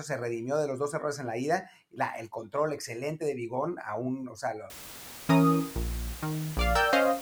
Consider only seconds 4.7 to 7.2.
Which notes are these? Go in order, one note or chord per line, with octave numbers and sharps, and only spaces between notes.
E3 C#4 A#4 D#6
A#1
D#3
A#1 D5 F5
A#4 D5 G5 E6 G6
C#4 C5 D#5 F5